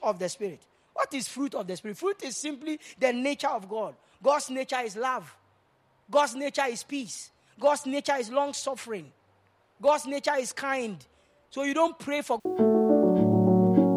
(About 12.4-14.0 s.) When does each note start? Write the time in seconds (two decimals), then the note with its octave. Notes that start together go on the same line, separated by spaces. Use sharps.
12.45 F#4
12.59 A3
12.74 F#4
12.89 D4
13.03 F#3
13.17 A2
13.33 F#3
13.47 F#3
13.62 A#3
13.77 C#4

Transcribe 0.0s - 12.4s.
of the Spirit. What is fruit of the Spirit? Fruit is simply the nature of God. God's nature is love. God's nature is peace. God's nature is long suffering. God's nature is kind. So you don't pray for